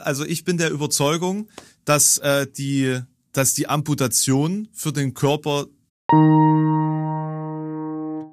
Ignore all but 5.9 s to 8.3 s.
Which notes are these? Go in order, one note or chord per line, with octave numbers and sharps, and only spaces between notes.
D#3 A#5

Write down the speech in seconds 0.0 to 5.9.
Also ich bin der Überzeugung, dass äh, die dass die Amputation für den Körper